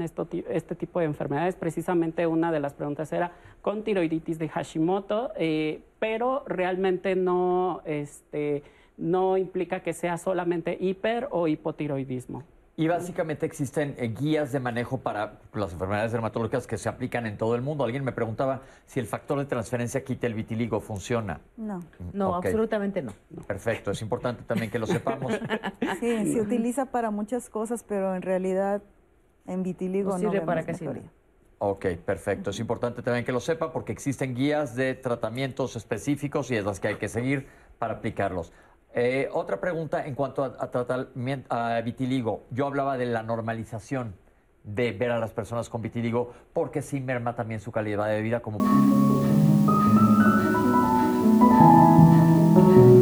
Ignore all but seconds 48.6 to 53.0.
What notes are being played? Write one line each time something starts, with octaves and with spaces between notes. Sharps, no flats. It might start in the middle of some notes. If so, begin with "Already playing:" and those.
Already playing: G#3 B3 C#6
C#3
C#4
G#3
D#3
D#4
G#3 D#6
A2
E6
C#4
F#6
F#3 E6
D#4
B5
B3
B5
F#3 A5
D#4
A3
B3 B5
A5
E3 G#5
A5
D#4
E3
D#4
G#3
F#3
B2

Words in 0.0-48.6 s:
esto, este tipo de enfermedades. Precisamente una de las preguntas era con tiroiditis de Hashimoto, eh, pero realmente no, este, no implica que sea solamente hiper o hipotiroidismo. Y básicamente existen eh, guías de manejo para las enfermedades dermatológicas que se aplican en todo el mundo. Alguien me preguntaba si el factor de transferencia quita el vitiligo. ¿Funciona? No, no, absolutamente no. Perfecto, es importante también que lo sepamos. Sí, se utiliza para muchas cosas, pero en realidad en vitiligo no, sirve para casi Ok, perfecto. Es importante también que lo sepa porque existen guías de tratamientos específicos y es las que hay que seguir para aplicarlos. Eh, otra pregunta en cuanto a, tratamiento a vitiligo. Yo hablaba de la normalización de ver a las personas con vitiligo porque sí merma también su calidad de vida, como